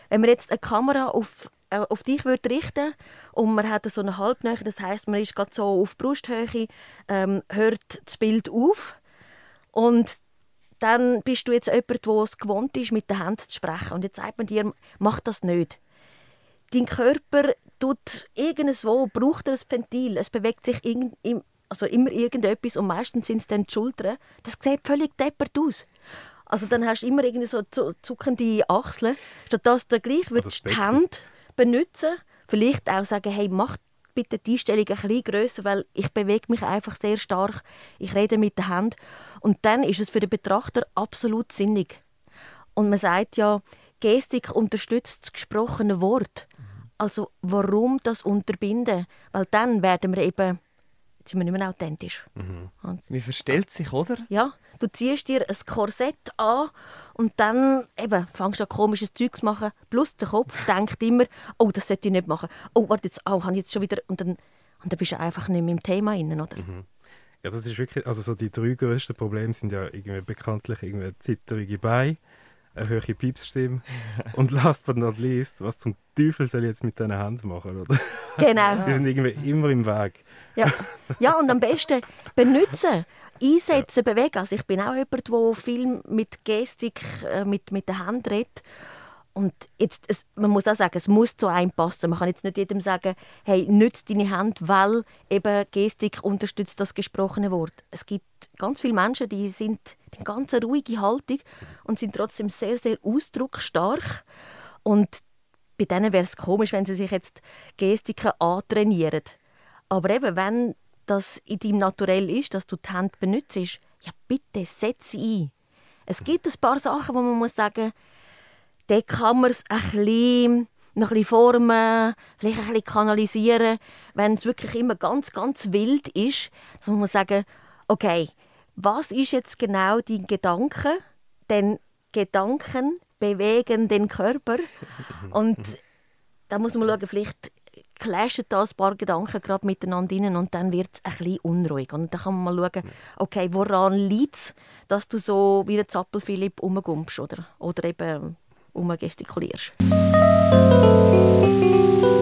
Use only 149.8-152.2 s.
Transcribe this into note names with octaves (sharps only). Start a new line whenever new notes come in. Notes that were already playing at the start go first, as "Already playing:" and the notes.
Already playing: G2 F#3 A3 C4
D#5
D#5
E5
G2 F#3 A3 C4 C5
B4
A4
F#4
A2 G3 C4 G4
F#4
G4
B4